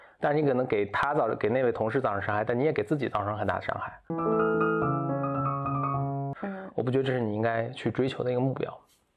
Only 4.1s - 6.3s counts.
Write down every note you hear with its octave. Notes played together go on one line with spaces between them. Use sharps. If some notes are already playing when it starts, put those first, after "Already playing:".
Already playing: E3
D6 E6
A3
E6
D#6 F6
E3
D#6 F6
C#3 D6 E6
C#4
D#6
C#3 E6
C#6 D#6
C#3 D#6
D6
C#6 D#6
C#3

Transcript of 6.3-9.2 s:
嗯，我不觉得这是你应该去追求的一个目标。